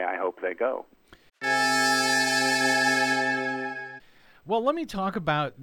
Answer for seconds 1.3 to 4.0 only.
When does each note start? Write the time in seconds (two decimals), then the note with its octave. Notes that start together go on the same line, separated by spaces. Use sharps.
1.43 C3 A4 G#5 G#6